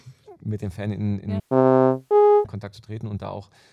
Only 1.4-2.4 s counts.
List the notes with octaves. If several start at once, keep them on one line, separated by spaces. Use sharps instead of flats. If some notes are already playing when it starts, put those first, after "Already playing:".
C3
G#4